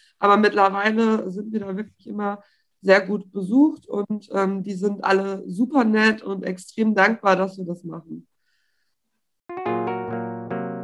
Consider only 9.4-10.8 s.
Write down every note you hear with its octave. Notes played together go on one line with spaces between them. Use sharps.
F4
F#4
A#2 F#3 A#3 F4 G#4
F#4 A#4
A#2 F#3 A#3
C3 F#3 A#3